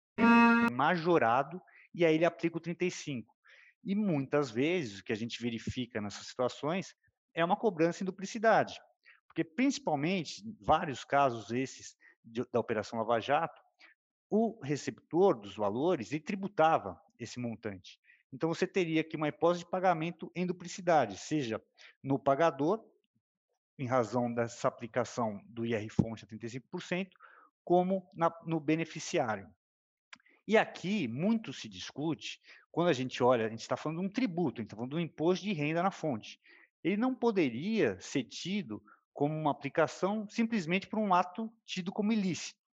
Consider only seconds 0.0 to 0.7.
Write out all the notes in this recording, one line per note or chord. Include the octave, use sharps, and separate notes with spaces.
A#3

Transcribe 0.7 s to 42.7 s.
majorado, e aí ele aplica o 35. E muitas vezes, o que a gente verifica nessas situações é uma cobrança em duplicidade. Porque, principalmente, vários casos esses de, da Operação Lava Jato, o receptor dos valores ele tributava esse montante. Então, você teria aqui uma hipótese de pagamento em duplicidade, seja no pagador, em razão dessa aplicação do IR-fonte a 35%, como na, no beneficiário. E aqui muito se discute, quando a gente olha, a gente está falando de um tributo, a gente está falando de um imposto de renda na fonte. Ele não poderia ser tido como uma aplicação simplesmente por um ato tido como ilícito.